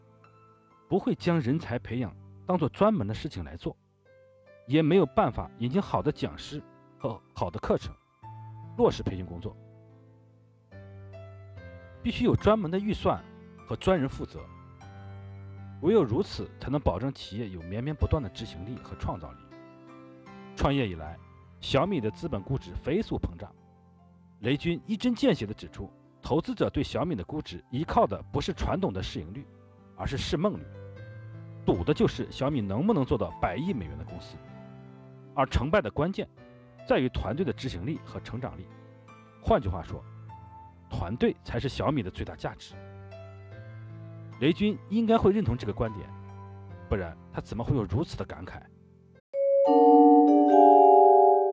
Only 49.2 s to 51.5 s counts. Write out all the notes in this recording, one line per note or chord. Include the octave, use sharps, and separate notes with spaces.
C#5
C#4 D4 A#4 F#5 A5
D4 G#4 D5 F#5
G4 G#4 D5 F5 F#5 G#5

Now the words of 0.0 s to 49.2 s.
不会将人才培养当做专门的事情来做，也没有办法引进好的讲师和好的课程，落实培训工作。必须有专门的预算和专人负责，唯有如此，才能保证企业有绵绵不断的执行力和创造力。创业以来，小米的资本估值飞速膨胀。雷军一针见血地指出，投资者对小米的估值依靠的不是传统的市盈率，而是市梦率，赌的就是小米能不能做到百亿美元的公司。而成败的关键，在于团队的执行力和成长力。换句话说，团队才是小米的最大价值。雷军应该会认同这个观点，不然他怎么会有如此的感慨？